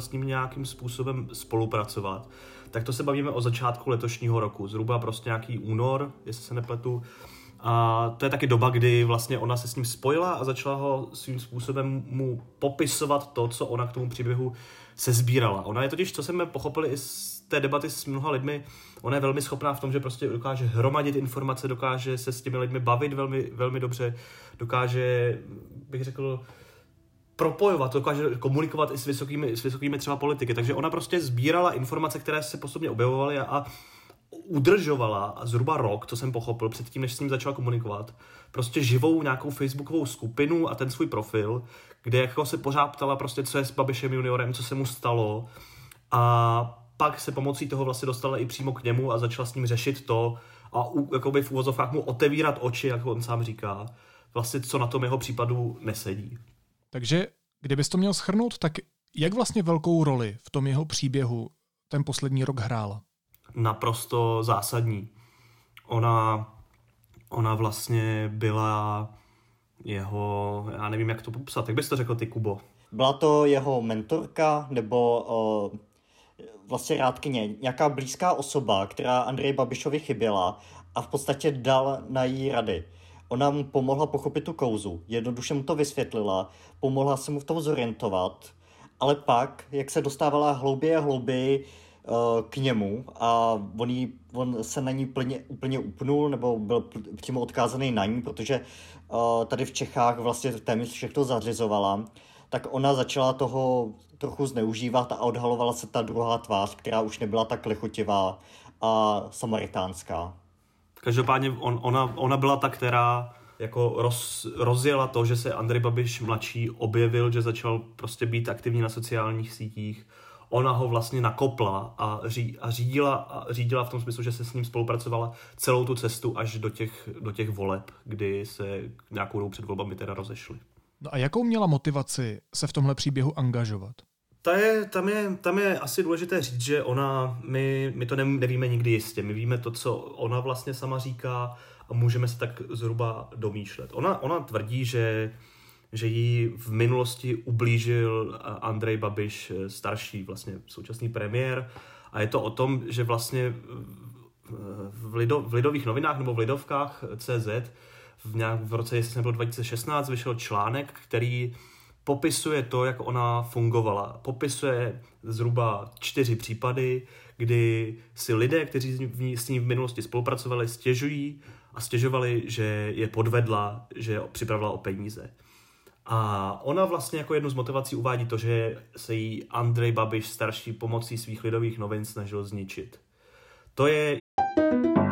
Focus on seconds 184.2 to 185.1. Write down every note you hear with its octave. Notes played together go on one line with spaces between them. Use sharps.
G5
D#4
B3
E4
G1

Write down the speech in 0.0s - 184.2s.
s ním nějakým způsobem spolupracovat, tak to se bavíme o začátku letošního roku, zhruba prostě nějaký únor, jestli se nepletu, a to je taky doba, kdy vlastně ona se s ním spojila a začala ho svým způsobem mu popisovat to, co ona k tomu příběhu se sbírala. Ona je totiž, co jsme pochopili i z té debaty s mnoha lidmi, ona je velmi schopná v tom, že prostě dokáže hromadit informace, dokáže se s těmi lidmi bavit velmi, velmi dobře, dokáže, bych řekl, propojovat, dokáže komunikovat i s vysokými, s vysokými třeba politiky. Takže ona prostě sbírala informace, které se postupně objevovaly a, a udržovala zhruba rok, co jsem pochopil, předtím, než s ním začala komunikovat, prostě živou nějakou facebookovou skupinu a ten svůj profil, kde jako se pořád ptala prostě, co je s Babišem juniorem, co se mu stalo a pak se pomocí toho vlastně dostala i přímo k němu a začala s ním řešit to a u, jakoby v úvozovkách mu otevírat oči, jak on sám říká, vlastně co na tom jeho případu nesedí. Takže kdybys to měl schrnout, tak jak vlastně velkou roli v tom jeho příběhu ten poslední rok hrál? naprosto zásadní. Ona, ona vlastně byla jeho, já nevím, jak to popsat, jak bys to řekl ty, Kubo? Byla to jeho mentorka nebo uh, vlastně rádkyně, nějaká blízká osoba, která Andrej Babišovi chyběla a v podstatě dal na jí rady. Ona mu pomohla pochopit tu kouzu, jednoduše mu to vysvětlila, pomohla se mu v tom zorientovat, ale pak, jak se dostávala hlouběji a hlouběji k němu a on, jí, on se na ní plně, úplně upnul nebo byl přímo odkázaný na ní, protože uh, tady v Čechách vlastně téměř všechno zařizovala, tak ona začala toho trochu zneužívat a odhalovala se ta druhá tvář, která už nebyla tak lichotivá a samaritánská. Každopádně on, ona, ona byla ta, která jako roz, rozjela to, že se Andrej Babiš mladší objevil, že začal prostě být aktivní na sociálních sítích, ona ho vlastně nakopla a, ří, a, řídila, a řídila v tom smyslu, že se s ním spolupracovala celou tu cestu až do těch, do těch voleb, kdy se nějakou dobu před volbami teda rozešli. No a jakou měla motivaci se v tomhle příběhu angažovat? Ta je, tam, je, tam je asi důležité říct, že ona, my, my to nevíme nikdy jistě. My víme to, co ona vlastně sama říká a můžeme se tak zhruba domýšlet. Ona, ona tvrdí, že, že jí v minulosti ublížil Andrej Babiš, starší vlastně současný premiér, a je to o tom, že vlastně v, lido, v lidových novinách nebo v lidovkách CZ v, nějak, v roce, jestli nebylo 2016, vyšel článek, který popisuje to, jak ona fungovala. Popisuje zhruba čtyři případy, kdy si lidé, kteří s ní v minulosti spolupracovali, stěžují a stěžovali, že je podvedla, že připravila o peníze. A ona vlastně jako jednu z motivací uvádí to, že se jí Andrej Babiš starší pomocí svých lidových novin snažil zničit. To je